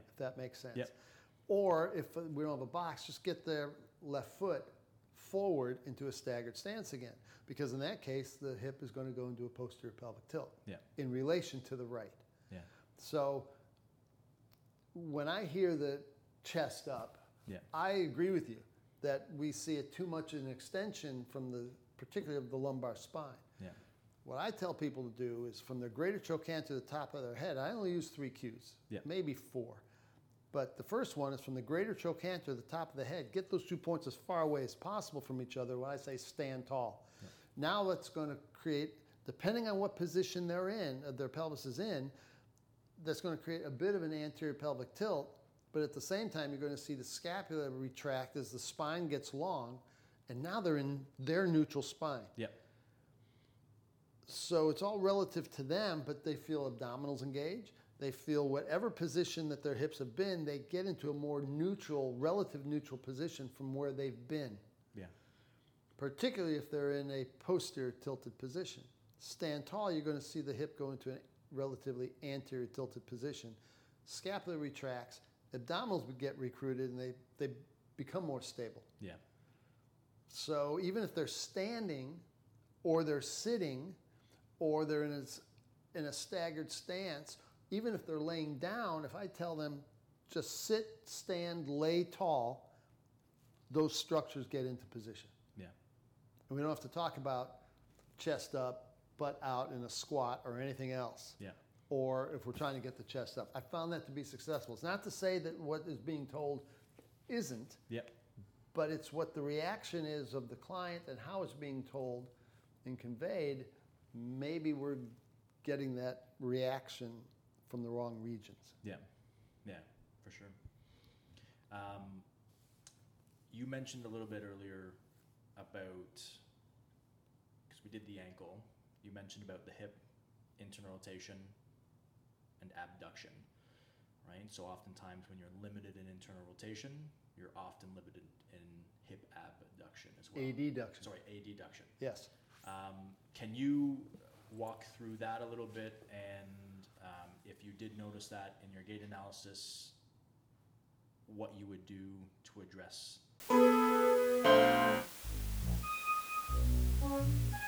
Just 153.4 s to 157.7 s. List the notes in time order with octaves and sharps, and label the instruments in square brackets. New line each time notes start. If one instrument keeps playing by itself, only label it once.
[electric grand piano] B3 G#4 [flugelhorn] A4 [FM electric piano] B4
[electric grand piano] B1 D4 C6 [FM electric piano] A3 C5 G6 [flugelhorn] F5
[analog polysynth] G#1
A#1
D#6
B1
C#4
A#1
G#5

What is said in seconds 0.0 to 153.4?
If that makes sense. Yep. Or if we don't have a box, just get their left foot forward into a staggered stance again, because in that case the hip is going to go into a posterior pelvic tilt Yeah. in relation to the right. Yeah. So when I hear the chest up, Yeah. I agree with you that we see it too much of an extension from the particularly of the lumbar spine. Yeah. What I tell people to do is from their greater trochanter to the top of their head, I only use three cues, Yeah. maybe four. But the first one is from the greater trochanter to the top of the head. Get those two points as far away as possible from each other when I say stand tall. Now that's going to create, depending on what position they're in, uh, their pelvis is in, that's going to create a bit of an anterior pelvic tilt. But at the same time, you're going to see the scapula retract as the spine gets long. And now they're in their neutral spine. Yeah. So it's all relative to them, but they feel abdominals engage. They feel whatever position that their hips have been, they get into a more neutral, relative neutral position from where they've been, Yeah. particularly if they're in a posterior tilted position. Stand tall, you're going to see the hip go into a relatively anterior tilted position. Scapula retracts, abdominals would get recruited, and they, they become more stable. Yeah. So even if they're standing or they're sitting or they're in a, in a staggered stance, even if they're laying down, if I tell them just sit, stand, lay tall, those structures get into position. Yeah. And we don't have to talk about chest up, butt out in a squat or anything else. Yeah. Or if we're trying to get the chest up. I found that to be successful. It's not to say that what is being told isn't, Yeah. But it's what the reaction is of the client and how it's being told and conveyed. Maybe we're getting that reaction from the wrong regions. Yeah, yeah, for sure. Um, you mentioned a little bit earlier about because we did the ankle. You mentioned about the hip internal rotation and abduction, right? So oftentimes when you're limited in internal rotation, you're often limited in hip abduction as well. Adduction. Sorry, adduction. Yes. Um, can you walk through that a little bit? And um, if you did notice that in your gait analysis, what you would do to address